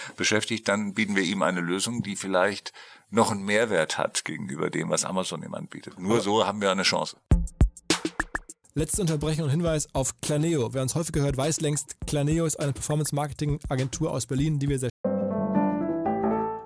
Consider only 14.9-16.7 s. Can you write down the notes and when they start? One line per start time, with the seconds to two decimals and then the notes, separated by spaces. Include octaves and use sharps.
15.04 G2 C4
15.21 G2
15.31 A3
15.38 G1
15.55 G1 D4
15.72 G1
15.81 E4
15.89 E3
16.05 A1 G4
16.23 A1
16.31 A4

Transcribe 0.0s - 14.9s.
beschäftigt, dann bieten wir ihm eine Lösung, die vielleicht noch einen Mehrwert hat gegenüber dem, was Amazon ihm anbietet. Nur so haben wir eine Chance. Letzte Unterbrechung und Hinweis auf Claneo. Wer uns häufig hört, weiß längst, Claneo ist eine Performance-Marketing-Agentur aus Berlin, die wir sehr